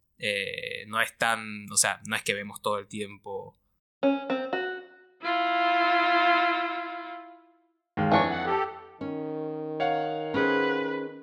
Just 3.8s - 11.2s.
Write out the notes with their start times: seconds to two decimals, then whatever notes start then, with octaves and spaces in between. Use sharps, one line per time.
4.03 C#4
4.30 C4
4.53 F#4
5.22 E4 F4
7.97 D#2 G#3 F5
8.12 F2 E3 D4 C#5 C#6
8.31 F#5
8.45 G4 A4
9.01 D#3 C#4
9.80 C#5 F5 F#5
10.34 C#4 G#4 B4 C5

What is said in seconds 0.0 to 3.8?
eh, no es tan, o sea, no es que vemos todo el tiempo